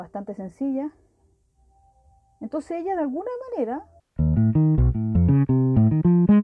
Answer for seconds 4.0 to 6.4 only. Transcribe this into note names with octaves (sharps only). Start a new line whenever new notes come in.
D#2
A2
D#3
B1
A2
F2
C#3
C3
A2
D#3
F3
G#3